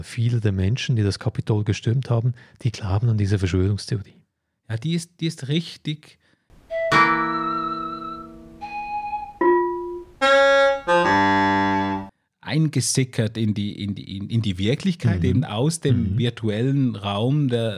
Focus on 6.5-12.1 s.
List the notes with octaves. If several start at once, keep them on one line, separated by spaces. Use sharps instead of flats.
E5
E3 A#3 E6
G#5
F4
C#4
F3
G2